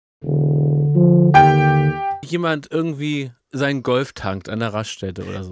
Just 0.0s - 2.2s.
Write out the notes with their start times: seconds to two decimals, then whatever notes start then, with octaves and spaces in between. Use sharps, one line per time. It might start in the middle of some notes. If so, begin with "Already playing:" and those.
0.23 E1 D3
0.95 F3
1.34 D#2 G4 G5